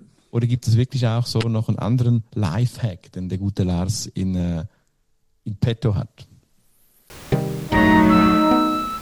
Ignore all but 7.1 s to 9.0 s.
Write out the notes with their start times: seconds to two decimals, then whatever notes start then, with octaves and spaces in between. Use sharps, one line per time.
7.32 C3 D#3 G3
7.72 F1 A#1 G2 F#3 A3 D#4 A#5
8.10 E6
8.51 B3